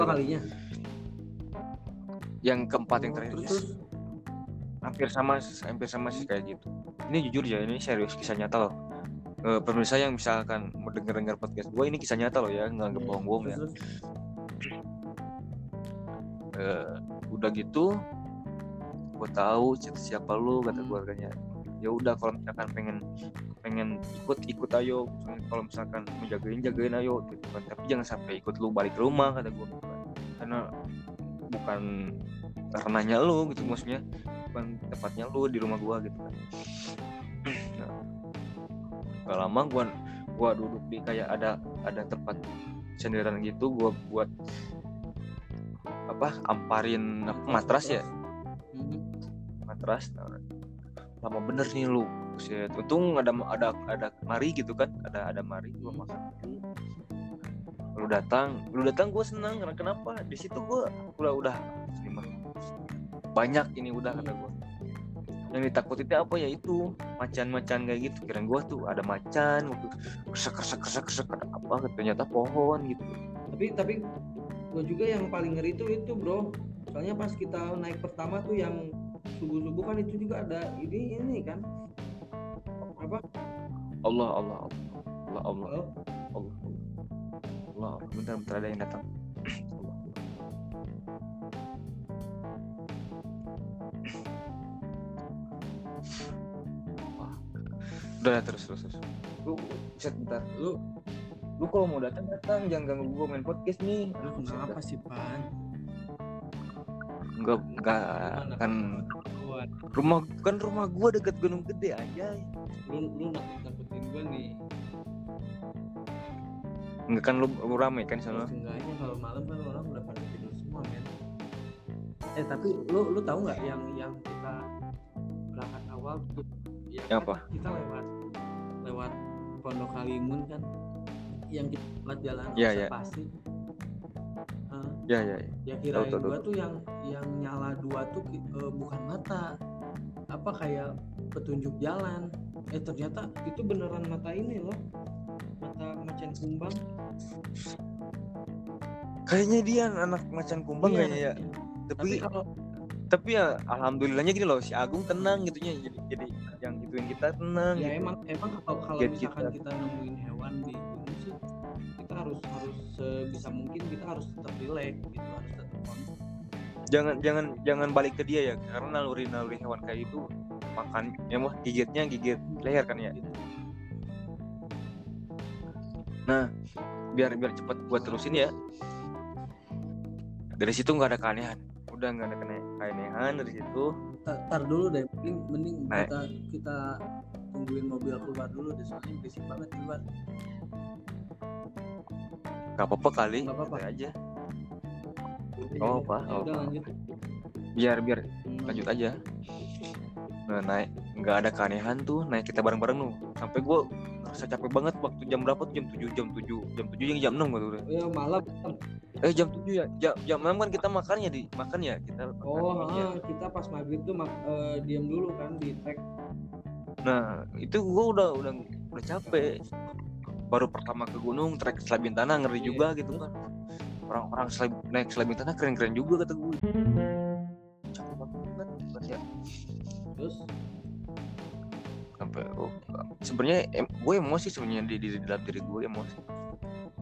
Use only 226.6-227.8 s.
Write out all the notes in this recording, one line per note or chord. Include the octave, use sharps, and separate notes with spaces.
G#3
A3
A#2
F3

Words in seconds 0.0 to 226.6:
kalinya Yang keempat yang Oh, terakhir terus terus hampir sama hampir sama sih kayak gitu. Ini jujur ya ini serius kisah nyata loh. Eh, pemirsa yang misalkan mau denger dengar podcast gue ini kisah nyata loh ya nggak nggak bohong-bohong ya. Eh, udah gitu gue tahu siapa, lu kata Hmm. keluarganya. Ya udah kalau misalkan pengen pengen ikut ikut ayo. Kalau misalkan mau jagain jagain ayo gitu kan. Tapi jangan sampai ikut lu balik ke rumah kata gue karena bukan karenanya lu gitu maksudnya. Bukan tepatnya lu di rumah gua gitu kan. Nah, gak lama gua gua duduk di kayak ada ada tempat senderan gitu gua buat apa amparin matras ya? Mhm. matras nah, lama bener nih lu Buset. untung ada ada ada mari gitu kan ada ada mari gua makan. Lu datang lu datang gue senang karena kenapa? Di situ gue udah udah banyak ini udah kata gue yang ditakutin apa ya? Itu macan-macan kayak gitu. Kira gue tuh ada macan waktu kersek kersek kersek kersek ada apa ternyata pohon gitu. Tapi tapi gue juga yang paling ngeri itu itu bro. Soalnya pas kita naik pertama tuh yang subuh subuh kan itu juga ada ini ini kan. Apa? Allah Allah Allah Allah. Allah Allah Allah. Allah bentar bentar ada yang datang. Allah. Wah. udah terus terus terus. Lu set bentar. Lu lu kalau mau datang datang. Jangan ganggu gua main podcast nih. Lu kenapa sih pan. Enggak enggak kan rumah kan rumah gua deket gunung gede aja lu lu nakut nakutin gue nih. Enggak kan lu, lu rame kan sana? Seenggaknya kalau malam kan orang udah pada tidur semua men. Eh tapi lu lu tahu nggak yang yang kita berangkat awal tuh? Ya Yang kan apa? Kita lewat lewat Pondok Kalimun kan yang kita lewat jalan Iya, iya. observasi. Hah? ya ya, ya. ya kirain tahu. gua tuh yang yang nyala dua tuh eh, bukan mata apa kayak petunjuk jalan eh ternyata itu beneran mata ini loh mata macan kumbang kayaknya dia anak macan kumbang Iya. kayaknya ya tapi tapi kalau tapi ya alhamdulillahnya gini loh si Agung tenang gitunya jadi jadi yang gituin kita tenang ya gitu. emang emang kalau kalau misalkan kita. kita nemuin hewan di harus sebisa mungkin kita harus tetap relax gitu harus tetap jangan jangan jangan balik ke dia ya karena naluri naluri hewan kayak itu makan ya mah gigitnya gigit leher kan ya? Gitu. biar biar cepet gua terusin ya. Dari situ nggak ada keanehan. Udah nggak ada keanehan dari situ. Ta- tar dulu deh mending mending kita kita tungguin mobil keluar dulu deh soalnya berisik banget di nggak apa-apa kali. Nggak apa-apa. aja. Iya, Oh, apa? ya Oh, udah apa. lanjut. Biar biar. Hmm. lanjut aja. Nah naik. Nggak ada keanehan tuh naik kita bareng-bareng tuh. Sampai gua ngerasa capek banget waktu jam berapa tuh? Jam 7 jam 7 jam 7 yang jam 6 gitu udah ya malam. Eh jam 7 ya? Jam jam 6 kan kita makannya di makan ya? Kita makan oh iya. ah, kita pas maghrib tuh mak- eh, diam dulu kan di trek Nah, itu gua udah udah udah capek. Baru pertama ke gunung trek Selabin Tanah ngeri Iya. juga gitu kan. Orang-orang selab- naik Selabin Tanah keren-keren juga kata gue.